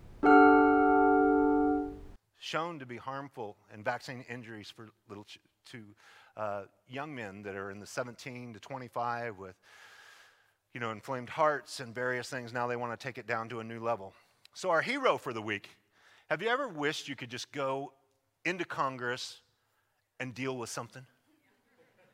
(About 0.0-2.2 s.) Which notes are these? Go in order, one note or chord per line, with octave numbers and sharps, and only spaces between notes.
D4 G4 A4 F#5 F6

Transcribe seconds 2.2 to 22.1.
shown to be harmful and vaccine injuries for little ch- to uh, young men that are in the 17 to 25 with you know inflamed hearts and various things now they want to take it down to a new level so our hero for the week have you ever wished you could just go into congress and deal with something